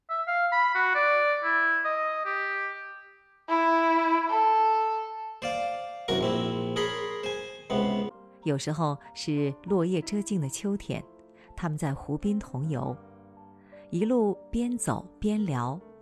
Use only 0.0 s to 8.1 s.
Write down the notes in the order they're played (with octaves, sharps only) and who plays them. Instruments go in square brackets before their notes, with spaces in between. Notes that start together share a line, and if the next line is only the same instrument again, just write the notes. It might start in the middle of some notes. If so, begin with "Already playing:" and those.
[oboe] E5
F5
B5
F#4
D5
E4
D#5
G4
[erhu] E4
A4
[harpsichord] C5 D5 F5
C2 F#2 F#4 A#4 C#6
A#1 C4 E4
G#4 A#4 C#5 B5 C6
C5 G#5
C#2 C3 B3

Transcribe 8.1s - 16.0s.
有时候是落叶遮尽的秋天，他们在湖边同游，一路边走边聊，